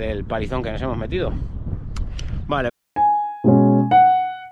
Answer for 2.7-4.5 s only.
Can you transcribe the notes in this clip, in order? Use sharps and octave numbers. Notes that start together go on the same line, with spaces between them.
G#5
B2 G#3 C#4
F#5